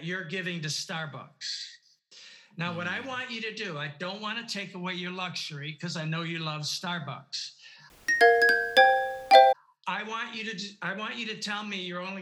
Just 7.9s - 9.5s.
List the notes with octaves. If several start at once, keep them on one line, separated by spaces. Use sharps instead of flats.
A#6
A#4 F5 G#6
G#6
G6
C5 G5 G#6
C5 E5 G5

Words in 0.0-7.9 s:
you're giving to Starbucks. Now, what I mm. want you to do, I don't want to take away your luxury because I know you love Starbucks.